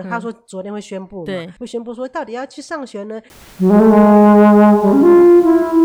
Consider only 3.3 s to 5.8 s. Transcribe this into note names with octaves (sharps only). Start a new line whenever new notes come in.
F#3
G#3
A3
G#3
G3
C#4
F4
E4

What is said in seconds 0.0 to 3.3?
嗯、他说昨天会宣布嘛，对，会宣布说到底要去上学呢。